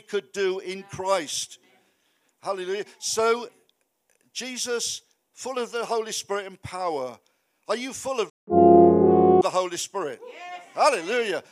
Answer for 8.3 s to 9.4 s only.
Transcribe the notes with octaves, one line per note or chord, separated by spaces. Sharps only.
F#2 F3 G#3 F4
F#4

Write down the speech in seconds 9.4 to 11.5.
the Holy Spirit? Yes. Hallelujah.